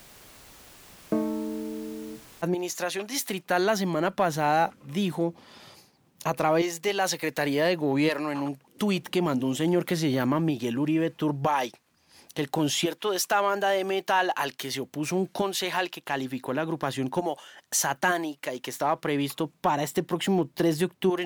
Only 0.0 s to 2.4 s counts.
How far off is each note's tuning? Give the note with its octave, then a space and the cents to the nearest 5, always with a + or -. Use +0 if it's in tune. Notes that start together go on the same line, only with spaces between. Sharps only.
A3 +0 D#4 +0 A4 +5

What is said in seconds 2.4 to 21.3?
administración distrital la semana pasada dijo a través de la Secretaría de Gobierno en un tuit que mandó un señor que se llama Miguel Uribe Turbay que el concierto de esta banda de metal al que se opuso un concejal que calificó la agrupación como satánica y que estaba previsto para este próximo 3 de octubre